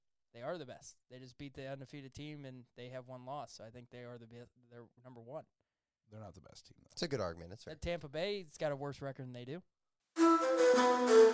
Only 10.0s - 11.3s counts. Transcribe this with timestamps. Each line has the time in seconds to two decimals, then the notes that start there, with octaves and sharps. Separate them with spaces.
10.18 E4
10.41 C5
10.56 B4
10.75 B3
11.08 A4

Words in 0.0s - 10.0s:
they are the best. They just beat the undefeated team, and they have one loss. So I think they are the best. They're number one. They're not the best team it's a good argument. It's fair. At Tampa Bay, it's got a worse record than they do.